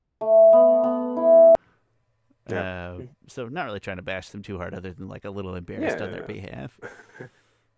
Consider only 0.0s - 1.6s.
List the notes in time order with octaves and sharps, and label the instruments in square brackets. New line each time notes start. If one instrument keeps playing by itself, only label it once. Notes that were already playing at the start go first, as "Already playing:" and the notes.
[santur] A3
B3
B3
E4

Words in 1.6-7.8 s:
Yeah. Uh, so not really trying to bash them too hard, other than like a little embarrassed on their behalf.